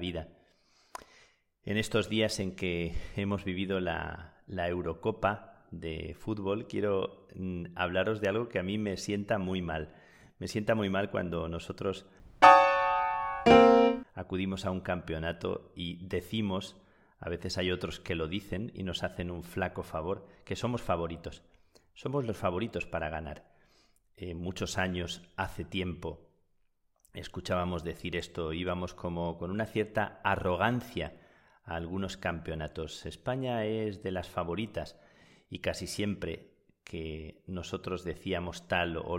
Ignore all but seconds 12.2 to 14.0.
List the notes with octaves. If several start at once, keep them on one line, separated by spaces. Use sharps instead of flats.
C#5 F#5 G5 A5 C#6 D#6
A#3 C4